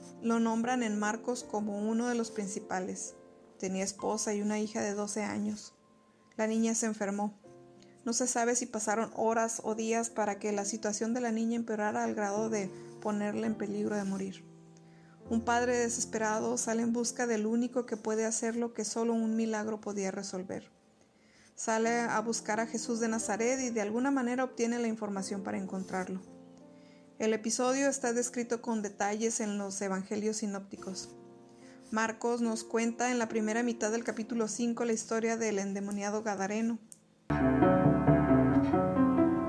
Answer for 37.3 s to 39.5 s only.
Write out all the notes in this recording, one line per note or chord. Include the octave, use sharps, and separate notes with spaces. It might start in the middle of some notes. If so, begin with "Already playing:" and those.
Already playing: D2
C3
F#3
D2
D2
C3
F#2
F#3
C4
E4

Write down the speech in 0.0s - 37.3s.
Lo nombran en Marcos como uno de los principales. Tenía esposa y una hija de 12 años. La niña se enfermó. No se sabe si pasaron horas o días para que la situación de la niña empeorara al grado de ponerla en peligro de morir. Un padre desesperado sale en busca del único que puede hacer lo que solo un milagro podía resolver. Sale a buscar a Jesús de Nazaret y de alguna manera obtiene la información para encontrarlo. El episodio está descrito con detalles en los evangelios sinópticos. Marcos nos cuenta en la primera mitad del capítulo 5 la historia del endemoniado Gadareno